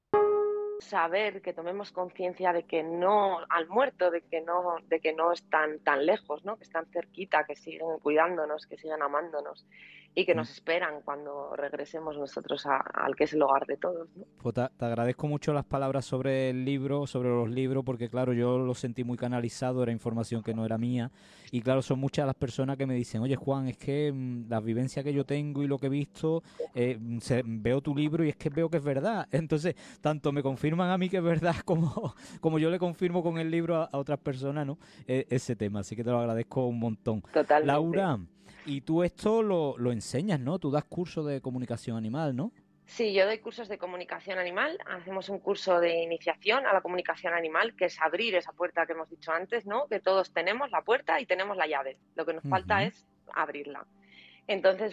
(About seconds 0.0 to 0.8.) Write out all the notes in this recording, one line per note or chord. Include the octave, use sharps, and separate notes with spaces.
G#4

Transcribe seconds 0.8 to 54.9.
saber que tomemos conciencia de que no al muerto de que no de que no están tan lejos no que están cerquita que siguen cuidándonos que siguen amándonos y que nos esperan cuando regresemos nosotros al que es el hogar de todos. ¿no? Pues te, agradezco mucho las palabras sobre el libro, sobre los libros, porque claro, yo lo sentí muy canalizado, era información que no era mía, y claro, son muchas las personas que me dicen, oye Juan, es que mm, la vivencia que yo tengo y lo que he visto, eh, veo tu libro y es que veo que es verdad. Entonces, tanto me confirman a mí que es verdad como, como yo le confirmo con el libro a, otras personas, ¿no? E, ese tema, así que te lo agradezco un montón. Totalmente. Laura, y tú esto lo, lo enseñas, ¿no? Tú das cursos de comunicación animal, ¿no? Sí, yo doy cursos de comunicación animal. Hacemos un curso de iniciación a la comunicación animal, que es abrir esa puerta que hemos dicho antes, ¿no? Que todos tenemos la puerta y tenemos la llave. Lo que nos falta es abrirla. Entonces,